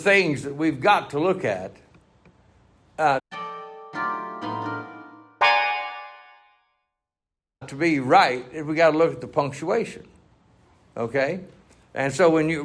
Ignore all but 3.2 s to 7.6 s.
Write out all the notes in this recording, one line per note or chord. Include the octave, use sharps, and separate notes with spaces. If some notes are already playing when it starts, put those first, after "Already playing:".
A4 D5 D#5 G5 A5
F#3 A3 D#4 F4 G4 D5
A2 B3 D#4 F5 B5 C6
D4 D#4 A#4
D5 F#5 G#5 A#5 C6 D6